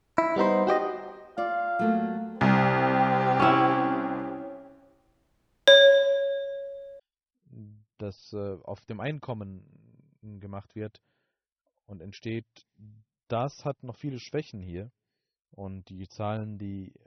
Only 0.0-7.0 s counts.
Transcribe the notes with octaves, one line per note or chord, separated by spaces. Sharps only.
E4
G3 B3 D#4 C5
F#4 G4 D5 D#5
F4 D5 F5
F#3 A3 A#3
C2 C4 G4
C#4 E4
C#5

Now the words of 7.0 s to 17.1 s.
das äh, auf dem Einkommen gemacht wird und entsteht, das hat noch viele Schwächen hier. Und die Zahlen, die